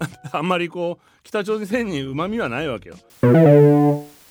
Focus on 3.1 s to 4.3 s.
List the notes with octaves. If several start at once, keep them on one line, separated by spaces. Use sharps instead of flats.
B2
E3
D3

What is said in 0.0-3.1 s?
あんまりこう北朝鮮にうまみはないわけよ